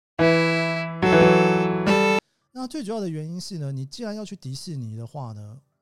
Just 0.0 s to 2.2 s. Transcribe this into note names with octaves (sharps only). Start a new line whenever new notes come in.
E3 E4
F#3 A4
E3
F#3
G3 A4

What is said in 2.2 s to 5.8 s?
那最主要的原因是呢，你既然要去迪士尼的话呢，